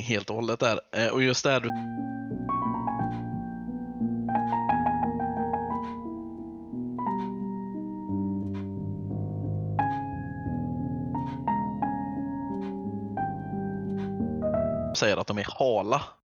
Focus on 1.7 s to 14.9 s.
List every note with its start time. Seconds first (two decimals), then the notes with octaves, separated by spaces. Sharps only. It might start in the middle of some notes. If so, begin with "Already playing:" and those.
Already playing: A#2 G5
1.97 C#4
2.31 B1
2.49 C#6
2.62 A#2 B5
2.74 A#5
2.87 G#5
2.99 A#1 G5
3.33 A#1
3.68 B3
4.00 A#2
4.29 G5
4.35 A#3 G#5
4.52 A#5
4.69 E2 G#5
4.86 G#5
5.03 A#3 G#5
5.20 G5
5.37 A#3 G5
5.53 G#5
5.70 A#3 B5
6.05 E4
6.38 E4
6.72 B2
6.98 B5
7.06 G3 A#5
7.41 G3
7.74 D#4
8.09 G2
8.42 G2
8.76 G#1
9.10 G#1
9.44 G#1
9.78 C#3 G#5
10.12 E1
10.46 E1
10.80 C#3
11.14 C#3 A#5
11.47 G#3 A#5
11.82 C#4 G#5
12.16 C#4
12.49 G3
12.84 G#2
13.17 G#1 G5
13.52 G3
13.86 G3
14.20 D#2
14.42 D#5
14.53 E1 E5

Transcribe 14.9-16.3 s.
säger att de är hala.